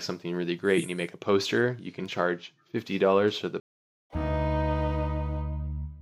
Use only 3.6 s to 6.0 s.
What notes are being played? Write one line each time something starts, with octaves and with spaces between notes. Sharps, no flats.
D2 D#4 B4